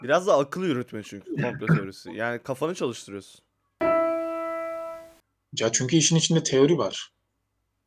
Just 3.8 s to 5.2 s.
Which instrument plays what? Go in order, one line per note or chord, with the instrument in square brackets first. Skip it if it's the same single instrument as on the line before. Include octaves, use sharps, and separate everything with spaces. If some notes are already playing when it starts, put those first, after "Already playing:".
[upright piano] E4